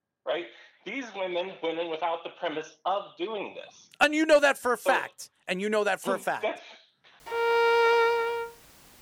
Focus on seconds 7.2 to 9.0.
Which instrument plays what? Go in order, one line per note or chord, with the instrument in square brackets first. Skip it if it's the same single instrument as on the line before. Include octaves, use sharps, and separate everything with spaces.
[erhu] A#4